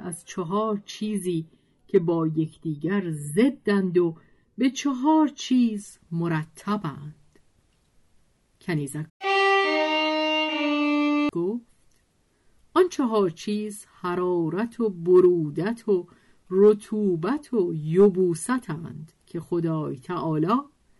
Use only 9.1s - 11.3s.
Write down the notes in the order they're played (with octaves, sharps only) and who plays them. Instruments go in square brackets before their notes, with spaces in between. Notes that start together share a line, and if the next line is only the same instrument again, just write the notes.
[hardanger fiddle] G4
D#4
D4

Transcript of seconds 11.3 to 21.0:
گفت آن چهار چیز حرارت و برودت و رطوبت و یبوستند که خدای تعالی